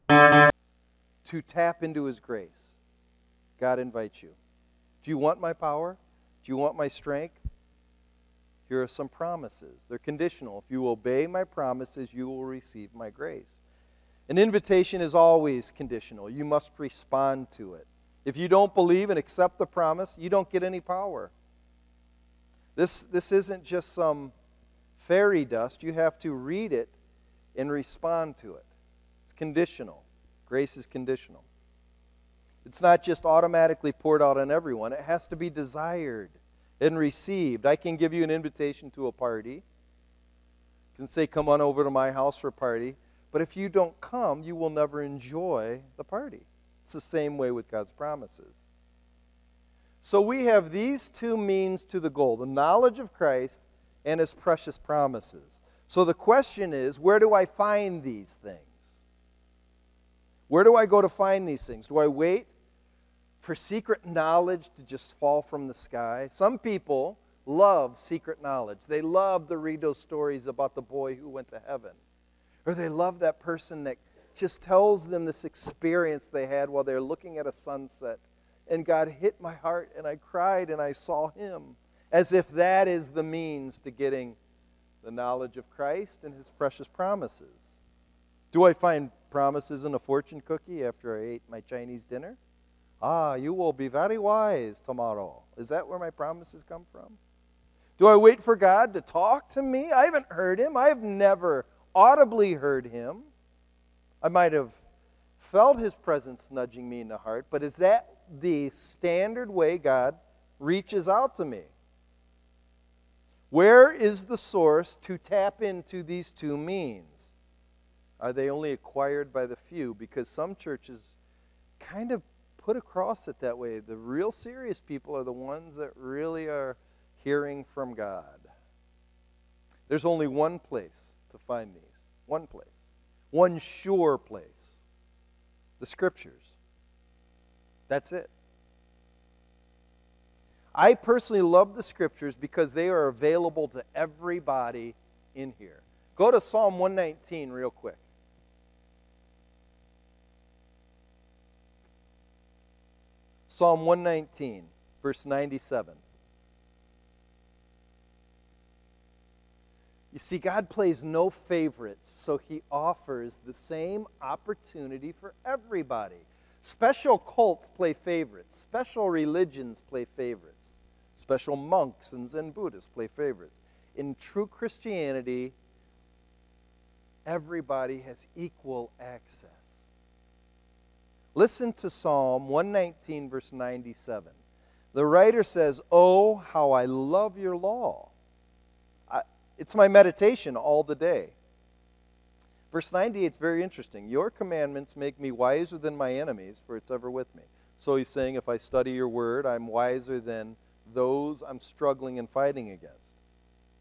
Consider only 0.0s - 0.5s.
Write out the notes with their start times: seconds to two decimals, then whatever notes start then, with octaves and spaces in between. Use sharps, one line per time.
0.09 D3
0.32 D3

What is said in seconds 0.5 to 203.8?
to tap into His grace. God invites you. Do you want my power? Do you want my strength? Here are some promises. They're conditional. If you obey my promises, you will receive my grace. An invitation is always conditional. You must respond to it. If you don't believe and accept the promise, you don't get any power. This, this isn't just some fairy dust. You have to read it and respond to it. It's conditional. Grace is conditional. It's not just automatically poured out on everyone, it has to be desired and received. I can give you an invitation to a party. I can say, Come on over to my house for a party. But if you don't come, you will never enjoy the party. It's the same way with God's promises. So we have these two means to the goal the knowledge of Christ and his precious promises. So the question is where do I find these things? Where do I go to find these things? Do I wait for secret knowledge to just fall from the sky? Some people love secret knowledge. They love to read those stories about the boy who went to heaven. Or they love that person that just tells them this experience they had while they're looking at a sunset. And God hit my heart, and I cried, and I saw Him. As if that is the means to getting the knowledge of Christ and His precious promises. Do I find promises in a fortune cookie after I ate my Chinese dinner? Ah, you will be very wise tomorrow. Is that where my promises come from? Do I wait for God to talk to me? I haven't heard him. I have never audibly heard him. I might have felt his presence nudging me in the heart, but is that the standard way God reaches out to me? Where is the source to tap into these two means? Are they only acquired by the few? Because some churches kind of put across it that way. The real serious people are the ones that really are hearing from God. There's only one place to find these. One place. One sure place. The Scriptures. That's it. I personally love the Scriptures because they are available to everybody in here. Go to Psalm 119 real quick. Psalm 119, verse 97. You see, God plays no favorites, so He offers the same opportunity for everybody. Special cults play favorites, special religions play favorites, special monks and Zen Buddhists play favorites. In true Christianity, everybody has equal access. Listen to Psalm 119, verse 97. The writer says, Oh, how I love your law. I, it's my meditation all the day. Verse 98 is very interesting. Your commandments make me wiser than my enemies, for it's ever with me. So he's saying, if I study your word, I'm wiser than those I'm struggling and fighting against.